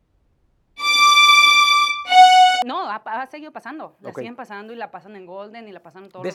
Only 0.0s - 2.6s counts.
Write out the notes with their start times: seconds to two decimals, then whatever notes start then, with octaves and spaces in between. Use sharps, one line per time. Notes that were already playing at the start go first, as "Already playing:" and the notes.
0.83 D6
2.09 F#5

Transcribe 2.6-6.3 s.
No, ha, ha seguido pasando. La siguen pasando y la pasan en Golden y la pasan en todos De los